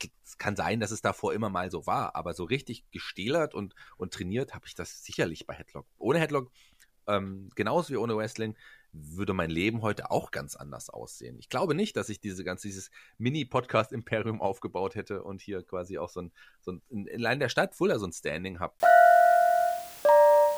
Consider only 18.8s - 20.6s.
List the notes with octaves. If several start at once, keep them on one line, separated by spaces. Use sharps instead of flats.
E5 F5 F6 F#6
D5 A#5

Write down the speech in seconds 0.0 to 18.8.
es kann sein, dass es davor immer mal so war, aber so richtig gestählert und, und trainiert habe ich das sicherlich bei Headlock. Ohne Headlock, ähm, genauso wie ohne Wrestling, würde mein Leben heute auch ganz anders aussehen. Ich glaube nicht, dass ich diese ganze, dieses Mini-Podcast-Imperium aufgebaut hätte und hier quasi auch so ein, so ein in, allein der Stadt Fulda so ein Standing habe.